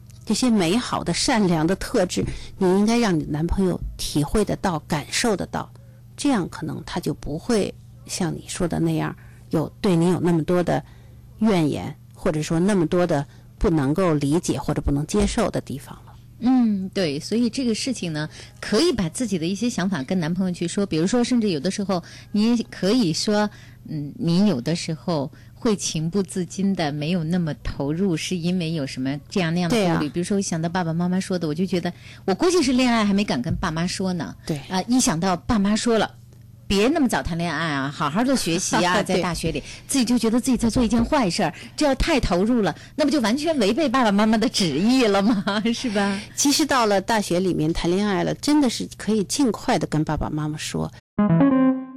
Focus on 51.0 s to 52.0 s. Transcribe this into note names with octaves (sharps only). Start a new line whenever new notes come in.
G#3
E3
C#4
C4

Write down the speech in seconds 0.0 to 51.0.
这些美好的、善良的特质，你应该让你男朋友体会得到、感受得到，这样可能他就不会像你说的那样，有对你有那么多的怨言，或者说那么多的不能够理解或者不能接受的地方了。嗯，对，所以这个事情呢，可以把自己的一些想法跟男朋友去说，比如说，甚至有的时候你可以说，嗯，你有的时候会情不自禁的没有那么投入，是因为有什么这样那样的顾虑，比如说我想到爸爸妈妈说的，我就觉得我估计是恋爱还没敢跟爸妈说呢，对啊、一想到爸妈说了。别那么早谈恋爱啊，好好的学习啊， 在大学里，自己就觉得自己在做一件坏事儿，这要太投入了，那不就完全违背爸爸妈妈的旨意了吗？是吧？其实到了大学里面谈恋爱了，真的是可以尽快的跟爸爸妈妈说。